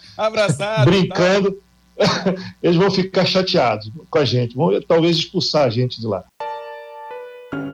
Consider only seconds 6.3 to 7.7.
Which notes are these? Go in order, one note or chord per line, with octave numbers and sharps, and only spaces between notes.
A#4 D5 A5
B4
G1 C#4 F6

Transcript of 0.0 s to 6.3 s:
Abraçado, brincando, tá. eles vão ficar chateados com a gente, vão talvez expulsar a gente de lá.